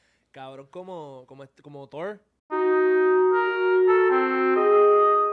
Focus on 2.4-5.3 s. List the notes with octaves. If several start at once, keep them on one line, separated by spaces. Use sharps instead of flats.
D#4 F#4
A#4
F#4
A4
C4
G#4 D#5